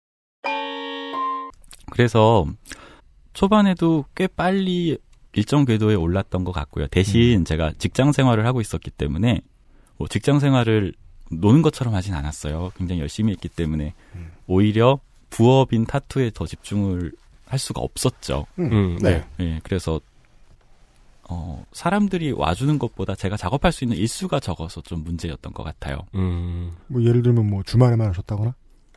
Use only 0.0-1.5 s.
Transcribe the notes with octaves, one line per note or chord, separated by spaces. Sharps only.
C#4 A#4 C#5 A5
C6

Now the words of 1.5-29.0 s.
그래서 초반에도 꽤 빨리 일정 궤도에 올랐던 것 같고요. 대신 제가 직장 생활을 하고 있었기 때문에 뭐 직장 생활을 노는 것처럼 하진 않았어요. 굉장히 열심히 했기 때문에 음. 오히려 부업인 타투에 더 집중을 할 수가 없었죠. 음, 네. 예, 그래서 어, 사람들이 와주는 것보다 제가 작업할 수 있는 일수가 적어서 좀 문제였던 것 같아요. 음. 뭐 예를 들면 뭐 주말에만 하셨다거나?